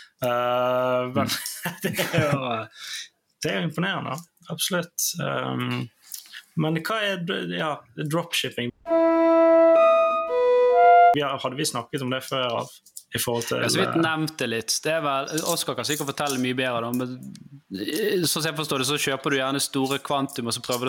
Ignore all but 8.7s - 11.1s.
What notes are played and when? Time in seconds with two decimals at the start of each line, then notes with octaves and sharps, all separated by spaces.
8.88 E4 E5
9.77 D#6
10.29 B4
10.72 F5